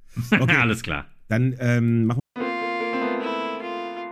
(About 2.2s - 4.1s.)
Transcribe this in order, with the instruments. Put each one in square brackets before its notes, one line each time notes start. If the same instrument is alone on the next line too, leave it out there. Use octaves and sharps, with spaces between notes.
[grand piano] B3
[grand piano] A#3 C4 [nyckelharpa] F4
[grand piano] A#3
A#3
C4
A3 B3
[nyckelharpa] E4
F4